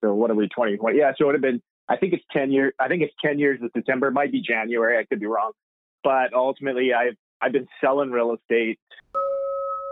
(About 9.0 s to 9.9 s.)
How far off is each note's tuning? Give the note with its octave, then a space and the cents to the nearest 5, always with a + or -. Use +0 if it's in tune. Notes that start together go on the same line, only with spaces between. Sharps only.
C#5 -15 E6 -45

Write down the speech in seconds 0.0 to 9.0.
So what are we, 2020? Yeah, so it would have been, I think it's 10 years. I think it's 10 years this December. It might be January. I could be wrong. But ultimately, I've, I've been selling real estate